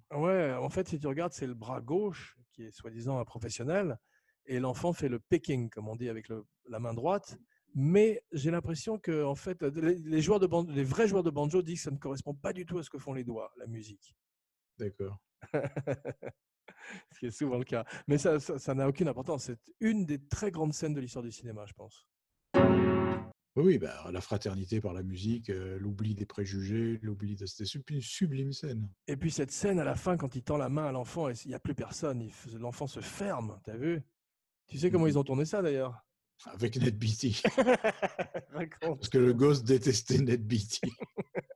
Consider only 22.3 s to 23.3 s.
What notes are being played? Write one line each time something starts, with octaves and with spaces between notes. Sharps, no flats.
F#2 A2 C3 F#3 G#3 C#4